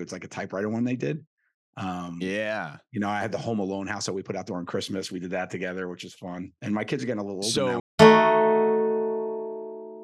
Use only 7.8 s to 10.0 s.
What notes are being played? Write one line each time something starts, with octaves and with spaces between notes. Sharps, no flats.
A3 D#4 F#4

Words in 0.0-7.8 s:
It's like a typewriter one they did. Um, Yeah. you know, I had the Home Alone house that we put out during Christmas. We did that together, which is fun. And my kids are getting a little older So- now.